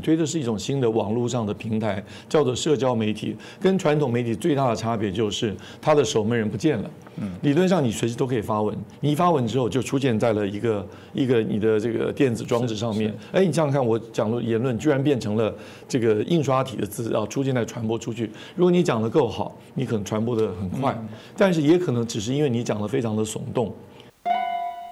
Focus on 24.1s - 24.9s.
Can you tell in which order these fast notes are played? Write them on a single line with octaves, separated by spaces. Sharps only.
F5 F#5 B5